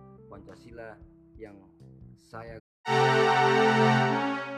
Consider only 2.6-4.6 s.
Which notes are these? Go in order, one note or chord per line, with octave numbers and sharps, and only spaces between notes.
C3 A3 G4 A4 F#5 A#5
C#4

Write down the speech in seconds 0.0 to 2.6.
Pancasila yang saya